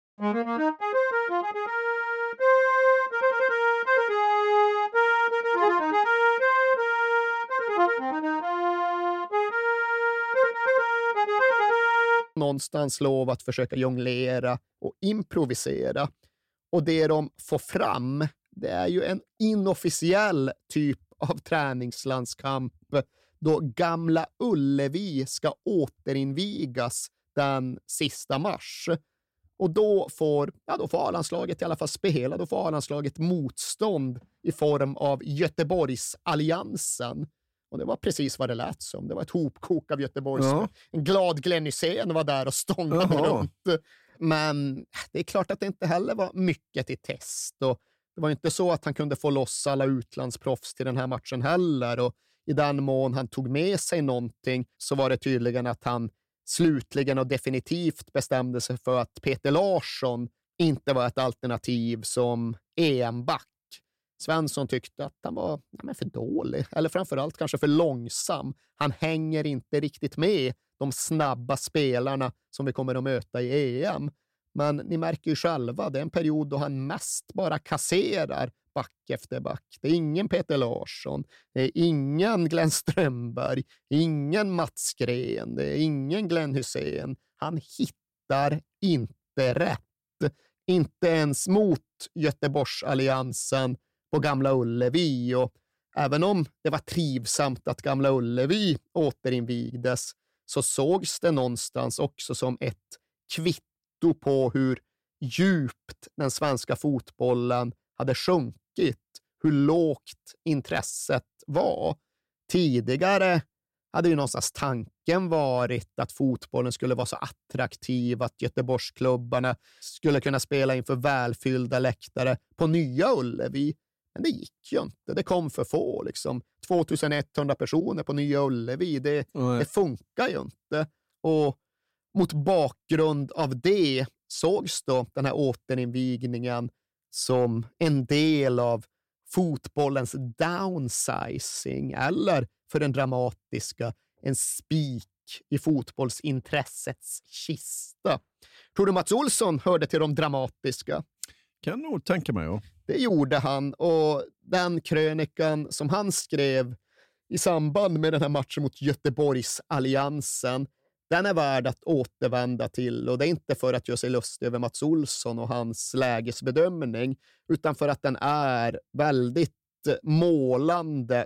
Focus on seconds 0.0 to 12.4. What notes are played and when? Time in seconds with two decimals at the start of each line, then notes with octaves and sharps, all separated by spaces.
0.20 G#3
0.33 A#3
0.45 A#3
0.57 D#4
0.81 G#4
0.94 C5
1.12 A#4
1.30 F4
1.42 G#4
1.54 G#4
1.66 A#4
2.40 C5
3.12 A#4
3.22 C5
3.31 A#4
3.40 C5
3.49 A#4
3.86 C5
3.97 A#4
4.09 G#4
4.94 A#4
5.31 A#4
5.44 A#4
5.55 F4
5.62 G#4
5.67 F4
5.79 D#4
5.92 G#4
6.04 A#4
6.40 C5
6.77 A#4
7.50 C5
7.59 A#4
7.69 G#4
7.77 F4
7.87 A#4
7.99 C4
8.11 D#4
8.22 D#4
8.42 F4
9.32 G#4
9.51 A#4
10.35 C5
10.42 A#4
10.54 A#4
10.66 C5
10.78 A#4
11.15 G#4
11.27 G#4
11.40 C5
11.49 A#4
11.59 G#4
11.69 A#4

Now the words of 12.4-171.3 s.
någonstans lov att försöka jonglera och improvisera. Och det de får fram, det är ju en inofficiell typ av träningslandskamp då Gamla Ullevi ska återinvigas den sista mars. Och då får, ja, då får A-landslaget i alla fall spela. Då får A-landslaget motstånd i form av Göteborgsalliansen. Och det var precis vad det lät som. Det var ett hopkok av Göteborgs... Ja. En glad Glenn Hysén var där och stångade Jaha. runt. Men det är klart att det inte heller var mycket till test. Och det var inte så att han kunde få loss alla utlandsproffs till den här matchen heller. Och I den mån han tog med sig någonting så var det tydligen att han slutligen och definitivt bestämde sig för att Peter Larsson inte var ett alternativ som EM-back. Svensson tyckte att han var ja, men för dålig, eller framförallt kanske för långsam. Han hänger inte riktigt med de snabba spelarna som vi kommer att möta i EM. Men ni märker ju själva, det är en period då han mest bara kasserar back efter back. Det är ingen Peter Larsson, det är ingen Glenn Strömberg, ingen Mats Gren, det är ingen Glenn Hussein. Han hittar inte rätt. Inte ens mot Göteborgsalliansen på Gamla Ullevi. Och även om det var trivsamt att Gamla Ullevi återinvigdes så sågs det någonstans också som ett kvitto på hur djupt den svenska fotbollen hade sjunkit, hur lågt intresset var. Tidigare hade ju någonstans tanken varit att fotbollen skulle vara så attraktiv att Göteborgsklubbarna skulle kunna spela inför välfyllda läktare på nya Ullevi. Men det gick ju inte. Det kom för få. Liksom. 2100 personer på Nya Ullevi, det, Nej. det funkar ju inte. Och mot bakgrund av det sågs då den här återinvigningen som en del av fotbollens downsizing eller för den dramatiska, en spik i fotbollsintressets kista. Tror du Mats Olsson hörde till de dramatiska? Kan nog tänka mig. Ja. Det gjorde han och den krönikan som han skrev i samband med den här matchen mot Göteborgsalliansen, den är värd att återvända till och det är inte för att göra sig lustig över Mats Olsson och hans lägesbedömning, utan för att den är väldigt målande